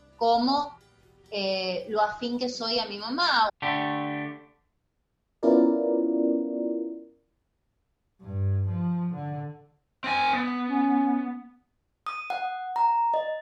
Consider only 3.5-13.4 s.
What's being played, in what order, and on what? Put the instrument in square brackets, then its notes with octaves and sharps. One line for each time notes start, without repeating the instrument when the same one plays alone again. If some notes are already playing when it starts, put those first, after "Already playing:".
[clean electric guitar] D3 A3 G4
[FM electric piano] B3 C#4 E4 F4 A#4 D5
[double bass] G2
F3
D3
[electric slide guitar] C4 G#5
B3
[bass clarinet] C#4
[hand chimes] D#6
F#5
A#5
D#5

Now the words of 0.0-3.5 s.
como eh, lo afín que soy a mi mamá